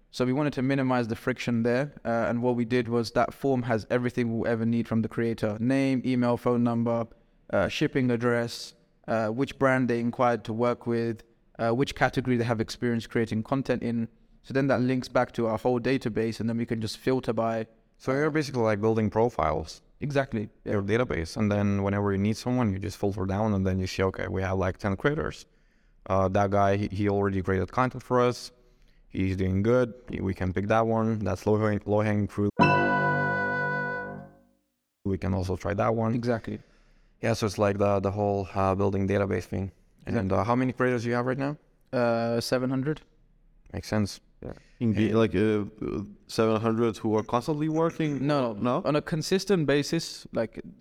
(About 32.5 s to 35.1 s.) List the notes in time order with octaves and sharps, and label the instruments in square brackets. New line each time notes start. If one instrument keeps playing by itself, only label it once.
[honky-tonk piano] G1 B5 E7 [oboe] B4